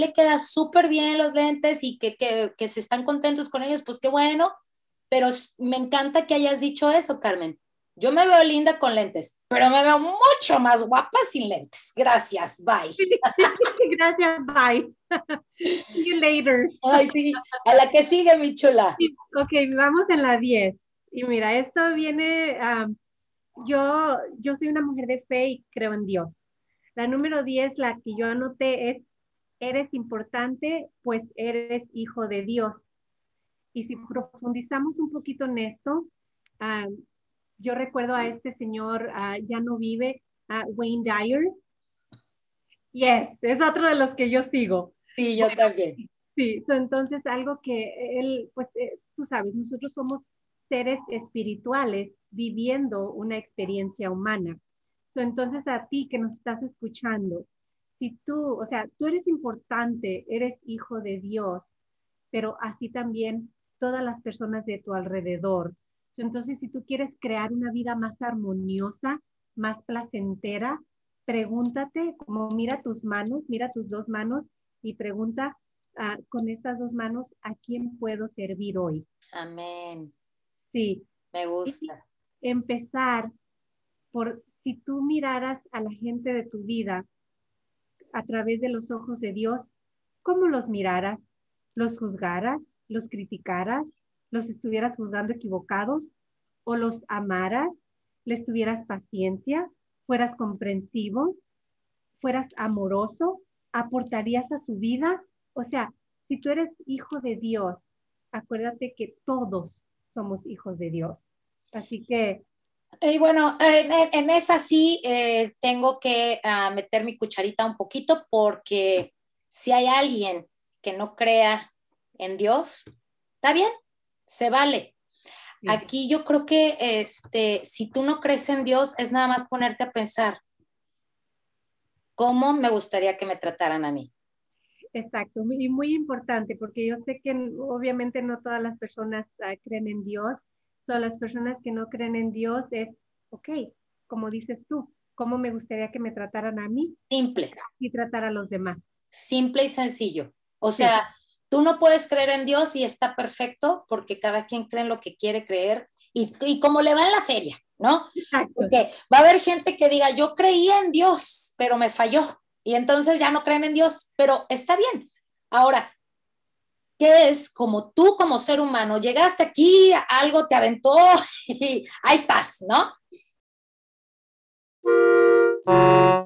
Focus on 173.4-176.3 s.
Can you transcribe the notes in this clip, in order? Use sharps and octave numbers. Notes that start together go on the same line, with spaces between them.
F4 G4 A#4
C#3 F#3 F4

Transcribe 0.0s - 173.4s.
le queda súper bien los lentes y que, que, que se están contentos con ellos, pues qué bueno. Pero me encanta que hayas dicho eso, Carmen. Yo me veo linda con lentes, pero me veo mucho más guapa sin lentes. Gracias, bye. Gracias, bye. See you later. Ay, sí, a la que sigue, mi chula. Ok, vamos en la 10. Y mira, esto viene, yo, yo soy una mujer de fe y creo en Dios. La número 10, la que yo anoté es, eres importante, pues eres hijo de Dios. Y si profundizamos un poquito en esto, yo recuerdo a este señor, ya no vive, Wayne Dyer. Yes, es otro de los que yo sigo. Sí, yo también. Sí, entonces algo que él, pues eh, tú sabes, nosotros somos seres espirituales viviendo una experiencia humana. entonces a ti que nos estás escuchando, si tú, o sea, tú eres importante, eres hijo de Dios, pero así también todas las personas de tu alrededor, entonces, si tú quieres crear una vida más armoniosa, más placentera, pregúntate, como mira tus manos, mira tus dos manos y pregunta ah, con estas dos manos, ¿a quién puedo servir hoy? Amén. Sí. Me gusta. empezar por, si tú miraras a la gente de tu vida a través de los ojos de Dios, ¿cómo los miraras? ¿Los juzgaras? ¿Los criticaras? Los estuvieras juzgando equivocados o los amaras, les tuvieras paciencia, fueras comprensivo, fueras amoroso, aportarías a su vida. O sea, si tú eres hijo de Dios, acuérdate que todos somos hijos de Dios. Así que... Y bueno, en, esa sí eh, tengo que ah, meter mi cucharita un poquito porque si hay alguien que no crea en Dios, está bien, se vale. Aquí yo creo que este, si tú no crees en Dios, es nada más ponerte a pensar, ¿cómo me gustaría que me trataran a mí? Exacto, y muy importante, porque yo sé que obviamente no todas las personas ah, creen en Dios, son las personas que no creen en Dios es, ok, como dices tú, ¿cómo me gustaría que me trataran a mí? Simple. Y tratar a los demás. Simple y sencillo. O sea, tú no puedes creer en Dios y está perfecto porque cada quien cree en lo que quiere creer y, y como le va en la feria, ¿no? Exacto. Porque va a haber gente que diga, yo creía en Dios, pero me falló y entonces ya no creen en Dios, pero está bien. Ahora, ¿qué es como tú como ser humano llegaste aquí, algo te aventó y ahí estás, ¿no?